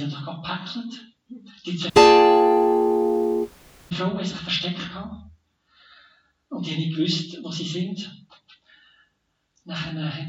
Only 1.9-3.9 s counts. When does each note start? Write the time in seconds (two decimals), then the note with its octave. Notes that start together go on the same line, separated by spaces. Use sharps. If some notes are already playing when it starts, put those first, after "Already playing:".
1.96 A#3 F4 G#4 D5 G5 A5